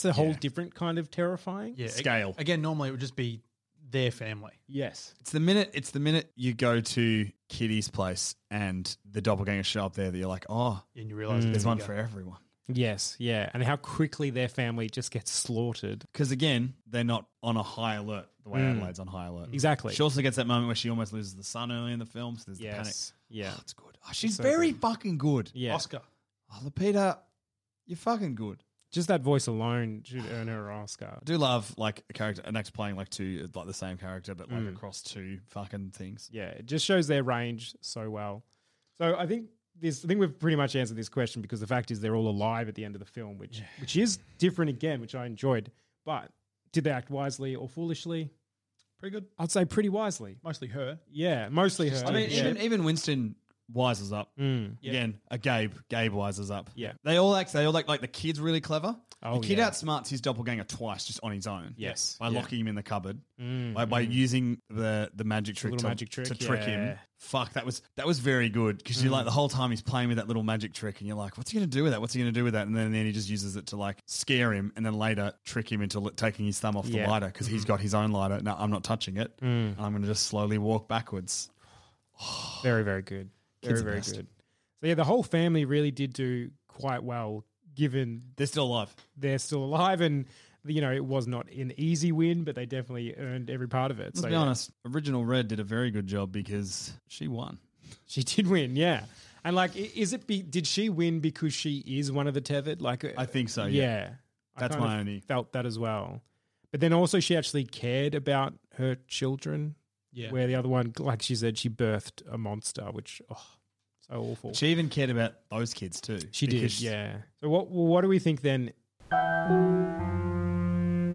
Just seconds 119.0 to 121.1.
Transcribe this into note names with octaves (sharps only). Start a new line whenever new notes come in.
E3 E5 F#5 G6
F3 F#4
F#2 F3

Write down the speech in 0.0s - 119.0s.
a whole different kind of terrifying yeah, Scale. Again, normally it would just be their family. yes It's the minute it's the minute you go to Kitty's place and the doppelganger show up there that you're like, oh, And you realize mm. there's one for everyone. yes yeah and how quickly their family just gets slaughtered Because again, they're not on a high alert the way mm. Adelaide's on high alert. Exactly. She also gets that moment where she almost loses the son early in the film. So there's yes the panic. yeah Oh, it's good. Oh, she's so very good. fucking good. yeah Oscar. Oh, Lupita, you're fucking good. just that voice alone should earn her an oscar I do love like a character, an actor playing like two, like the same character, but Mm. like across two fucking things. yeah it just shows their range so well so i think this i think we've pretty much answered this question because the fact is they're all alive at the end of the film which which is different again which i enjoyed but did they act wisely or foolishly Pretty good. i'd say pretty wisely Mostly her. Yeah, mostly her. I mean, yeah. even even Winston wises up. Mm. Again, a Gabe. Gabe wises up. Yeah. they all act. They all act like the kid's really clever. Oh, the kid yeah. outsmarts his doppelganger twice just on his own. Yes. by Yeah. locking him in the cupboard, mm. by, by mm. using the the magic trick, Little to, magic trick, to trick yeah. him. Fuck, that was that was very good because you're like the whole time he's playing with that little magic trick, and you're like, what's he going to do with that? What's he going to do with that? And then, then he just uses it to like scare him, and then later trick him into li- taking his thumb off the lighter because he's mm-hmm. got his own lighter. No, I'm not touching it. And I'm going to just slowly walk backwards. very, very good. Very, Kids are very best. good. So yeah, the whole family really did do quite well, given They're still alive. they're still alive, and you know it was not an easy win, but they definitely earned every part of it. Let's so be yeah, honest. Original Red did a very good job because she won. she did win. Yeah, and like, i- is it? Be, did she win because she is one of the tethered? Like, uh, I think so, yeah. I That's kind my of only- felt that as well. But then also she actually cared about her children. Yeah. Where the other one, like she said, she birthed a monster, which oh, so awful. She even cared about those kids too. She did, yeah. So what what do we think then